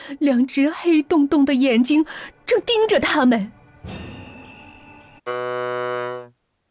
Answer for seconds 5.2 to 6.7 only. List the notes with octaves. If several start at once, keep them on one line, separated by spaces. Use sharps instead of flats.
B2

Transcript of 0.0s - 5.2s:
两只黑洞洞的眼睛正盯着他们。